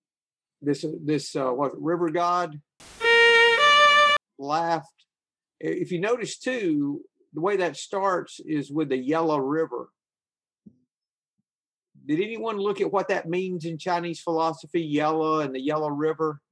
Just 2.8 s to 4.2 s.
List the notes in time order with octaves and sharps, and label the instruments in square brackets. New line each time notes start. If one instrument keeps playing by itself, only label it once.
[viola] A#4
D5